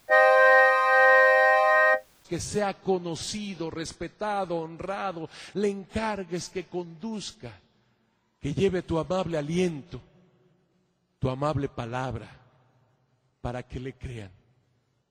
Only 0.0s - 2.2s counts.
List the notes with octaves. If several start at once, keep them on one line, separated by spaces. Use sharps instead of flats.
C5 D#5 G5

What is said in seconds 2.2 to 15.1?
que sea conocido, respetado, honrado, le encargues que conduzca que lleve tu amable aliento, tu amable palabra, para que le crean.